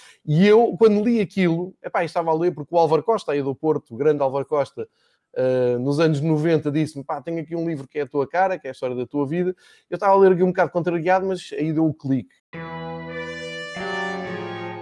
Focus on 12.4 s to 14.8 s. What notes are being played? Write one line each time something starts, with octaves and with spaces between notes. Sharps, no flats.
E2 E3 B4
D5
F#2 F#3 D4 G4 F5
A2 F3 D#4 G#4 C#5 G5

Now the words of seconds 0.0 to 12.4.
E eu, quando li aquilo, epá, estava a ler porque o Álvaro Costa, aí do Porto, o grande Álvaro Costa, Uh, nos anos 90 disse-me, pá, tenho aqui um livro que é a tua cara, que é a história da tua vida. Eu estava a ler aqui um bocado contrariado, mas aí deu o clique.